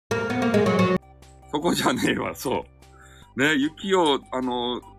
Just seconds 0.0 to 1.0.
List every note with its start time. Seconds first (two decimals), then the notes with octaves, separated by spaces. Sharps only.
0.11 A#3
0.30 B3
0.42 A#3
0.54 G#3
0.66 F#3
0.79 F#3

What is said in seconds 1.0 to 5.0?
そこじゃねえわ、そう。ね、雪を、あの、